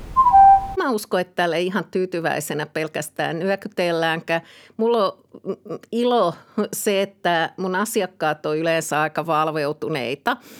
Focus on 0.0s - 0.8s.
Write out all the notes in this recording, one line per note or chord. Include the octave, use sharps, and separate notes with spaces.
C6
B5
G5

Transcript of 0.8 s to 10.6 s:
mä usko, että täällä ihan tyytyväisenä pelkästään nyökytelläänkään. Mulla on ilo se, että mun asiakkaat on yleensä aika valveutuneita.